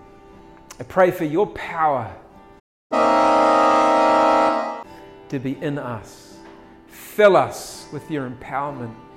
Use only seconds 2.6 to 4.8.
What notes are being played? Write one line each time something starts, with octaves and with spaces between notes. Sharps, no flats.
A#3 C4 C#4 D#4 D#5 E5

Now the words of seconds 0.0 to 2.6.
I pray for your power